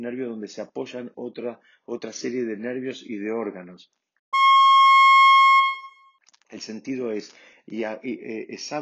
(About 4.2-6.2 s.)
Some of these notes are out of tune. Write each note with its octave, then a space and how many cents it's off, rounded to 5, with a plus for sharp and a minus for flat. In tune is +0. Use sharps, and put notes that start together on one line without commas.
C#6 -40